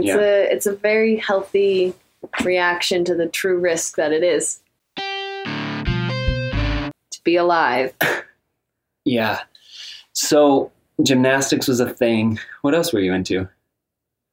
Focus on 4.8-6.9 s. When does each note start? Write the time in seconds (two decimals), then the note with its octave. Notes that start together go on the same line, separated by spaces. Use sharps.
4.98 G4
5.46 A2 D3
5.87 B2 F3 G3
6.10 C5
6.27 B2
6.53 G#1 G#2 C#3 D4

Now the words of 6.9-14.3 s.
to be alive. Yeah. So gymnastics was a thing. What else were you into?